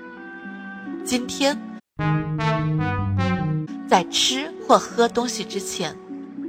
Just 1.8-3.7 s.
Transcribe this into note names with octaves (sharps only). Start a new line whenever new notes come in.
D#3 G#3
D#3
D#3 A3
D#3
G2 B3
G2
F#3 C4
D#3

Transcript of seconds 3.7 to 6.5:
在吃或喝东西之前。